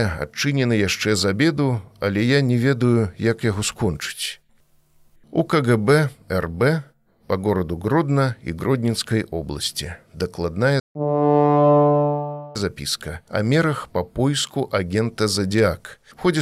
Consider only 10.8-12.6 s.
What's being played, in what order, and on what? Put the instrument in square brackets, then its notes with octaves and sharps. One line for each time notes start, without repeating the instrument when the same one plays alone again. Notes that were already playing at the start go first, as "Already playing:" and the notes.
[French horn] D3